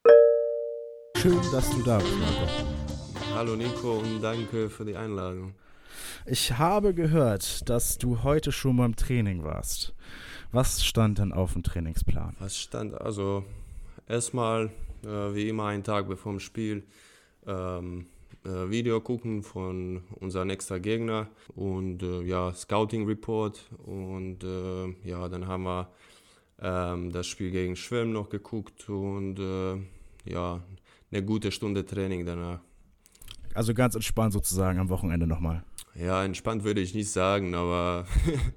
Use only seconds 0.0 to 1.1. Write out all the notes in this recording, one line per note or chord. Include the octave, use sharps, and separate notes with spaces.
A#4 D5